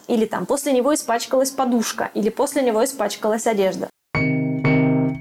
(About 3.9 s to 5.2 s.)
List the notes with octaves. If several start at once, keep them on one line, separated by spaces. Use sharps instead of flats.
C3 D#3 C#7
C3 D#3 C#7